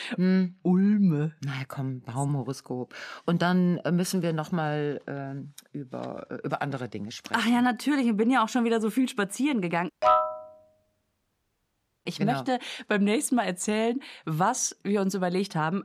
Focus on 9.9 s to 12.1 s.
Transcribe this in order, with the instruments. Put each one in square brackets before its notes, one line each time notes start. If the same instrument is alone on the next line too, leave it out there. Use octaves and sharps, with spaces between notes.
[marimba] D#5 F#5 B5 D#6 E6